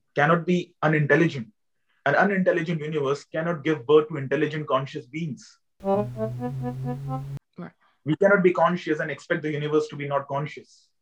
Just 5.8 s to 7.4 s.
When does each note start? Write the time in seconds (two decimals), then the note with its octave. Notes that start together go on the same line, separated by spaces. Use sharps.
5.84 G3
5.93 B2 G#3
6.17 A#2 A3
6.24 B2
6.39 B3
6.46 C#3
6.55 C3
6.62 B3
6.84 C#3 B3
7.08 C4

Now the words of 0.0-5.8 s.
cannot be unintelligent. An unintelligent universe cannot give birth to intelligent conscious beings.